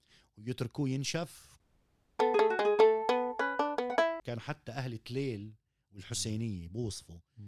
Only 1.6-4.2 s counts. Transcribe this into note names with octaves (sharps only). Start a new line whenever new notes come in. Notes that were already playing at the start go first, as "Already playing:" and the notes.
B3 A4
A3 G#4
F#4
G#3
G#4
A3 A4
B3
C#4 B4
D4
B3
F#5
E4 E5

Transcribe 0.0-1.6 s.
ويتركوه ينشف.